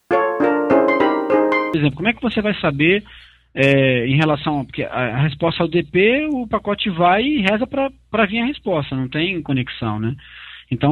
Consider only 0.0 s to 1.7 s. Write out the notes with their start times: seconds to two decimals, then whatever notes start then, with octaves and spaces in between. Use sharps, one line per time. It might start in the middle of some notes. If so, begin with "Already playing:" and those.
0.11 F4 A4 C#5
0.40 D4 F4 A#4
0.70 C#4 E4 G#4 C5
0.88 C6
1.00 D#4 G4 A#4 B5
1.30 D#4 G#4 C5
1.52 C6